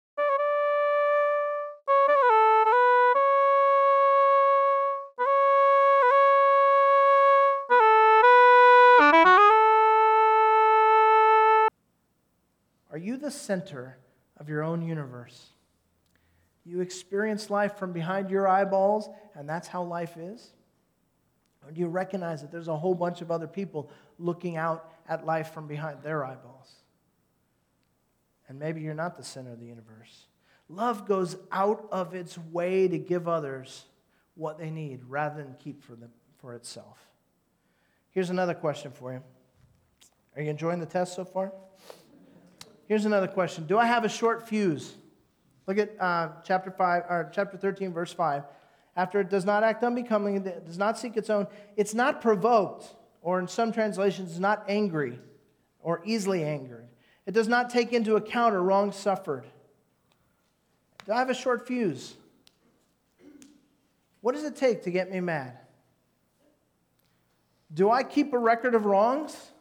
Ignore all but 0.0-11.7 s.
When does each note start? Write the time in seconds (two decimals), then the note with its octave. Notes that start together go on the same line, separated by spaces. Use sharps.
0.18 D5
0.29 C#5
0.39 D5
1.88 C#5
2.08 D5
2.16 C#5
2.23 B4
2.30 A4
2.65 A4
2.73 B4
3.15 C#5
5.19 B4
5.26 C#5
6.03 B4
6.11 C#5
7.71 B4
7.80 A4
8.23 B4
9.00 D4
9.13 E4
9.25 F#4
9.38 G#4
9.50 A4